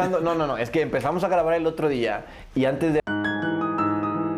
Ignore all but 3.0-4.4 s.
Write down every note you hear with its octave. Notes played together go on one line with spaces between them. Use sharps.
G#2 F#6
G#6
E3 F#6
D#6
G#2 E6
D#6
E3